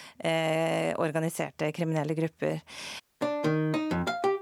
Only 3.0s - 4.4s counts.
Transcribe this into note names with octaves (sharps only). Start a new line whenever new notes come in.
D4
D#3
D#4
F2
F5
G4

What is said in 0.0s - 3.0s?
eh, organiserte kriminelle grupper.